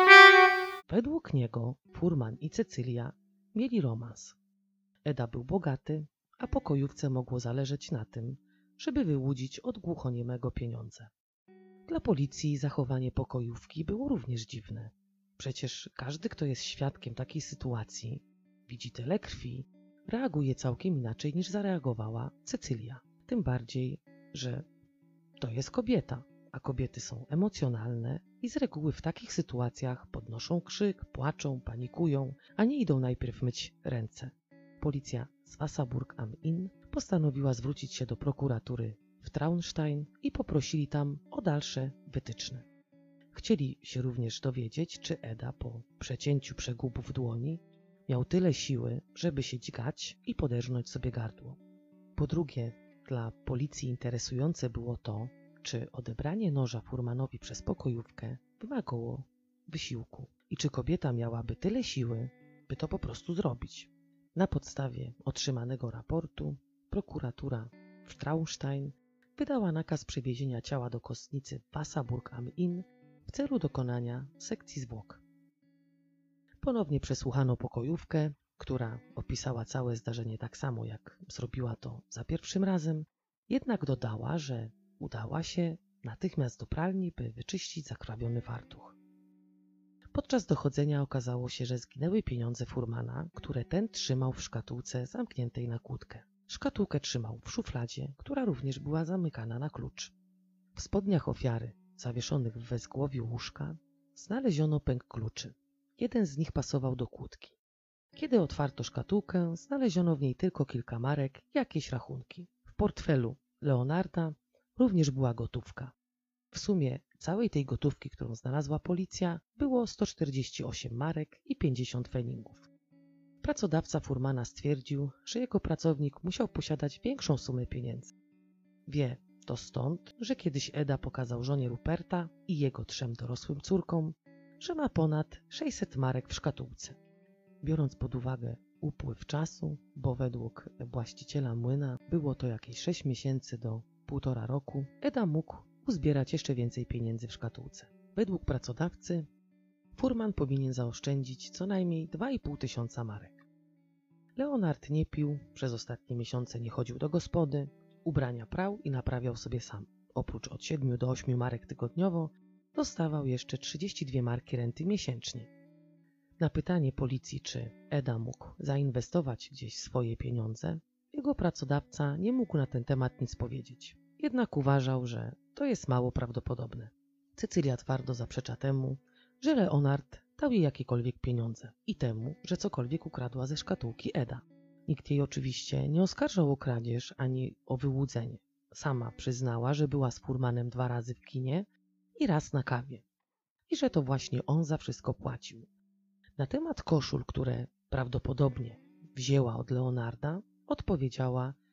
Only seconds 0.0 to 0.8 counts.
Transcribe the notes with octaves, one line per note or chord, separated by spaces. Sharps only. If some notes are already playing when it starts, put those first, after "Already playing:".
Already playing: F#4
G4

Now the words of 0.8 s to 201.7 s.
według niego Furman i Cecylia mieli romans. Eda był bogaty, a pokojówce mogło zależeć na tym, żeby wyłudzić od głuchoniemego pieniądze. Dla policji zachowanie pokojówki było również dziwne. Przecież każdy, kto jest świadkiem takiej sytuacji, widzi tyle krwi, reaguje całkiem inaczej niż zareagowała Cecylia. Tym bardziej, że to jest kobieta, a kobiety są emocjonalne i z reguły w takich sytuacjach podnoszą krzyk, płaczą, panikują, a nie idą najpierw myć ręce. Policja z Wasserburg am Inn postanowiła zwrócić się do prokuratury w Traunstein i poprosili tam o dalsze wytyczne. Chcieli się również dowiedzieć, czy Eda po przecięciu przegubów dłoni miał tyle siły, żeby się dźgać i poderżnąć sobie gardło. Po drugie, dla policji interesujące było to, czy odebranie noża furmanowi przez pokojówkę wymagało wysiłku i czy kobieta miałaby tyle siły, by to po prostu zrobić. Na podstawie otrzymanego raportu prokuratura w Traunstein wydała nakaz przewiezienia ciała do kostnicy Wasserburg am Inn w celu dokonania sekcji zwłok. Ponownie przesłuchano pokojówkę, która opisała całe zdarzenie tak samo, jak zrobiła to za pierwszym razem, jednak dodała, że udała się natychmiast do pralni, by wyczyścić zakrawiony fartuch. Podczas dochodzenia okazało się, że zginęły pieniądze furmana, które ten trzymał w szkatułce zamkniętej na kłódkę. Szkatułkę trzymał w szufladzie, która również była zamykana na klucz. W spodniach ofiary, zawieszonych w wezgłowiu łóżka, znaleziono pęk kluczy. Jeden z nich pasował do kłódki. Kiedy otwarto szkatułkę, znaleziono w niej tylko kilka marek jakieś rachunki. W portfelu Leonarda również była gotówka. W sumie całej tej gotówki, którą znalazła policja, było 148 marek i 50 feningów. Pracodawca Furmana stwierdził, że jego pracownik musiał posiadać większą sumę pieniędzy. Wie to stąd, że kiedyś Eda pokazał żonie Ruperta i jego trzem dorosłym córkom, że ma ponad 600 marek w szkatułce. Biorąc pod uwagę upływ czasu, bo według właściciela młyna było to jakieś 6 miesięcy do półtora roku, Eda mógł uzbierać jeszcze więcej pieniędzy w szkatułce. Według pracodawcy furman powinien zaoszczędzić co najmniej 2,5 tysiąca marek. Leonard nie pił, przez ostatnie miesiące nie chodził do gospody, ubrania prał i naprawiał sobie sam. Oprócz od 7 do 8 marek tygodniowo, dostawał jeszcze 32 marki renty miesięcznie. Na pytanie policji, czy Eda mógł zainwestować gdzieś swoje pieniądze, jego pracodawca nie mógł na ten temat nic powiedzieć. Jednak uważał, że to jest mało prawdopodobne. Cecylia twardo zaprzecza temu, że Leonard dał jej jakiekolwiek pieniądze i temu, że cokolwiek ukradła ze szkatułki Eda. Nikt jej oczywiście nie oskarżał o kradzież ani o wyłudzenie. Sama przyznała, że była z furmanem dwa razy w kinie i raz na kawie. I że to właśnie on za wszystko płacił. Na temat koszul, które prawdopodobnie wzięła od Leonarda, odpowiedziała,